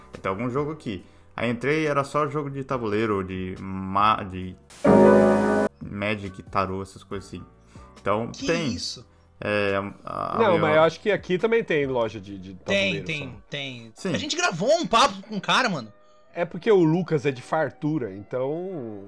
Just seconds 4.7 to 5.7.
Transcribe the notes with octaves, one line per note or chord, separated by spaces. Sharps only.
G#1 G#2 F#3 C#4 A#4
B4